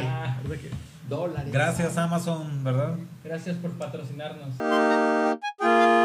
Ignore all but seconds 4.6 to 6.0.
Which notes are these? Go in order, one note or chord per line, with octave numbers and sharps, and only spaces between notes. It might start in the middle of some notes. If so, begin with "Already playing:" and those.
Already playing: A#3 D#4 G4
C6
A#5
G5
G#5
A#3 F4 G#4 G5
F5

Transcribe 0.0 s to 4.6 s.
Ah, Dólares. Gracias Amazon, ¿verdad? Gracias por patrocinarnos.